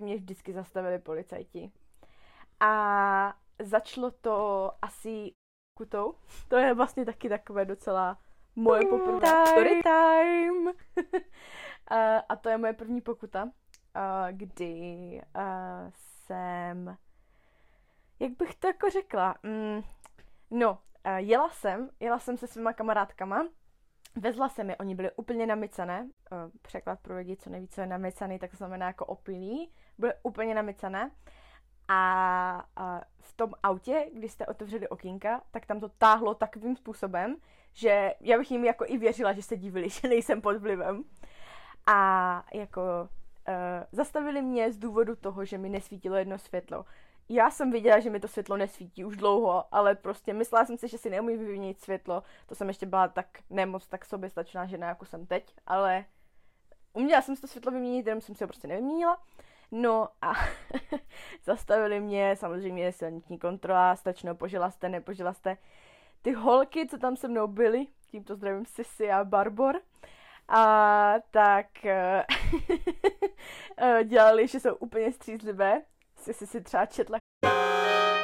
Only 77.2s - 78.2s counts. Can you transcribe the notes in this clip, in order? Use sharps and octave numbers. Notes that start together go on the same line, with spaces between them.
F#3 G4 G#4 C5 F#5
D#5